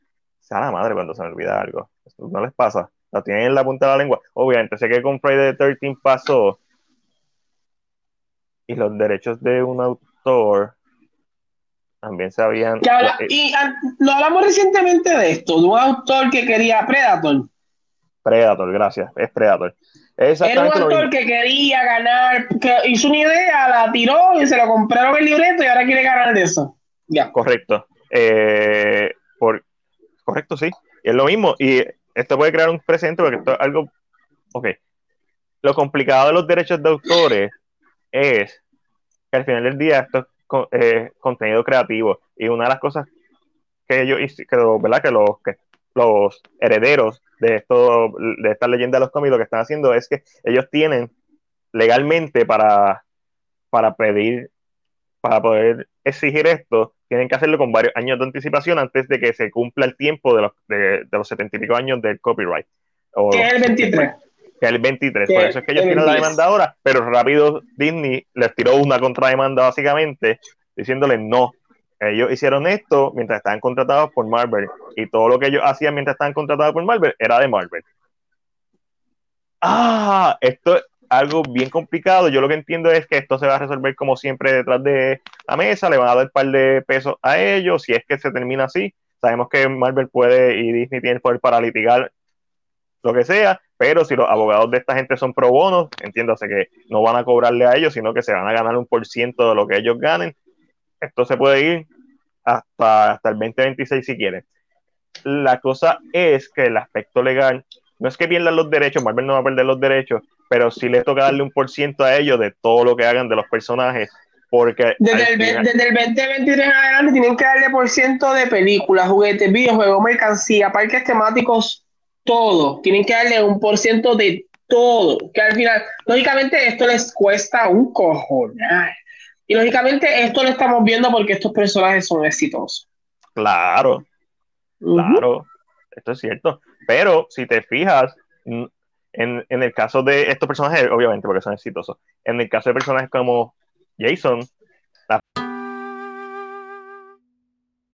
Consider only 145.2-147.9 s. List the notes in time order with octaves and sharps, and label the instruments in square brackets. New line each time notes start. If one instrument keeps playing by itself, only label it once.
[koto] B3 [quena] G4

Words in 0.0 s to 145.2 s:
sea la madre cuando se me olvida algo. No les pasa. Lo tienen en la punta de la lengua. Obviamente, sé que con Friday the 13 pasó y los derechos de un autor también se habían. Habla- eh, y lo hablamos recientemente de esto, de un autor que quería Predator. Predator, gracias, es Predator. Era un autor que quería ganar, que hizo una idea, la tiró y se lo compraron el libreto y ahora quiere ganar de eso. Correcto. Eh, por, correcto, sí. Es lo mismo. Y esto puede crear un precedente porque esto es algo. Ok. Lo complicado de los derechos de autores es que al final del día esto es co- eh, contenido creativo. Y una de las cosas que ellos que, ¿verdad? que los que los herederos de esto, de esta leyenda de los cómics, lo que están haciendo es que ellos tienen legalmente para, para pedir, para poder exigir esto, tienen que hacerlo con varios años de anticipación antes de que se cumpla el tiempo de los, de, de los setenta y pico años del copyright. O Que es el 23. que es el 23. Que Por eso es que ellos el tiran la 10. demanda ahora, pero rápido Disney les tiró una contrademanda básicamente diciéndole no. Ellos hicieron esto mientras estaban contratados por Marvel y todo lo que ellos hacían mientras estaban contratados por Marvel era de Marvel. Ah, esto es algo bien complicado. Yo lo que entiendo es que esto se va a resolver como siempre detrás de la mesa, le van a dar un par de pesos a ellos, si es que se termina así. Sabemos que Marvel puede y Disney tiene el poder para litigar lo que sea, pero si los abogados de esta gente son pro bono, entiéndase que no van a cobrarle a ellos, sino que se van a ganar un por ciento de lo que ellos ganen. Esto se puede ir hasta, hasta el 2026 si quieren. La cosa es que el aspecto legal no es que pierdan los derechos, Marvel no va a perder los derechos, pero sí les toca darle un por ciento a ellos de todo lo que hagan de los personajes, porque Desde el, final- desde el 2023 en adelante tienen que darle por ciento de películas, juguetes, videojuegos, mercancía, parques temáticos, todo. Tienen que darle un por ciento de todo. Que al final, lógicamente, esto les cuesta un cojonal. Y lógicamente, esto lo estamos viendo porque estos personajes son exitosos. claro. Claro, esto es cierto. Pero si te fijas, en, en el caso de estos personajes, obviamente porque son exitosos, en el caso de personajes como Jason, la